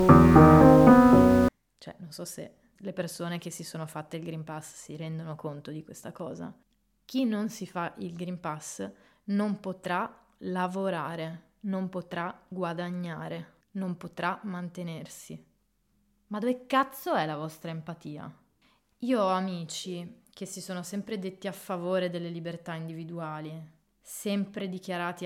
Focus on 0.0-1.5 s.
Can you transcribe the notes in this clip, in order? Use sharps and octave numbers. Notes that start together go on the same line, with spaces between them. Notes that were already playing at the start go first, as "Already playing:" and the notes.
Already playing: F#3
E2
D#3
C4
B3
F#2